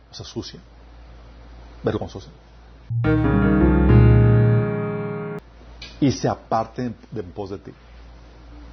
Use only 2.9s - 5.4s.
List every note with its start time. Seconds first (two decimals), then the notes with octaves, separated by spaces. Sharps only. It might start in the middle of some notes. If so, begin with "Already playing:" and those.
Already playing: A#2
3.04 C2 D#3
3.24 C#3
3.33 G3
3.42 D#3
3.60 C2 F3
3.89 A#2 G#3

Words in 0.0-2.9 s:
o sea, sucia, vergonzosa,